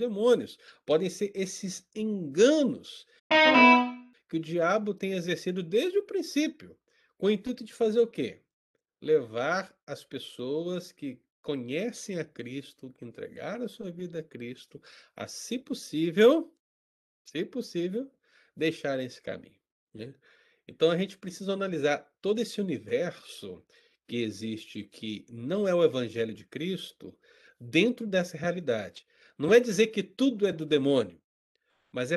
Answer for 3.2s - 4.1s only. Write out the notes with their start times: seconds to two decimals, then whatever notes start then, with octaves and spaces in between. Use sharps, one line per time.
3.31 D#4
3.45 C4
3.54 B3 E4